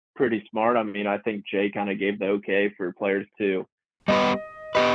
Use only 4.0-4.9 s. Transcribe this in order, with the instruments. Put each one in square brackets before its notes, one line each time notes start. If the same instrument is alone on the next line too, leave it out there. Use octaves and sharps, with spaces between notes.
[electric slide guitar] G3 B3 G4 B4 [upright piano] D#5
[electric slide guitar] B3 G4 B4 [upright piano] D#5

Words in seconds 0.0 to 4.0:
pretty smart. I mean, I think Jay kind of gave the okay for players to